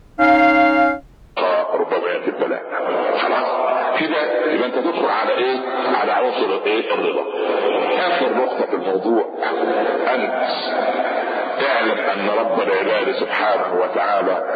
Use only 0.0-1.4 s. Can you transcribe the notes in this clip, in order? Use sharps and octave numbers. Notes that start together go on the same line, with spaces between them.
C#4 D#4 F5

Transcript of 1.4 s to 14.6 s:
ربما ياتي البلاء. خلاص. كده يبقى انت تدخل على إيه؟ على عنصر إيه الرضا. آخر نقطة في الموضوع أنت اعلم أن رب العباد سبحانه وتعالى